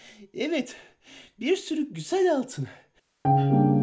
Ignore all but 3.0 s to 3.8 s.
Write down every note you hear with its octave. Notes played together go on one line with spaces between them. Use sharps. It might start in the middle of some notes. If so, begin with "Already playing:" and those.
C#3 G5
G3 A#3 D4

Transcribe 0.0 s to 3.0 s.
Evet, bir sürü güzel altın.